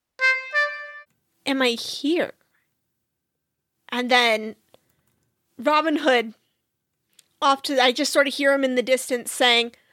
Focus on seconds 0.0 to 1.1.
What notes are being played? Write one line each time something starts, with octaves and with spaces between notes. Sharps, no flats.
C5
D5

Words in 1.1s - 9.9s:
am I here? And then Robin Hood, off to I just sort of hear him in the distance saying,